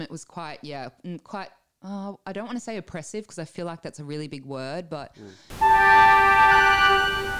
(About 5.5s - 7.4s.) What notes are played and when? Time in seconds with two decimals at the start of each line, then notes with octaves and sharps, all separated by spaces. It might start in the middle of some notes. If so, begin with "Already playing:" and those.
5.61 G4 A5
6.51 F#6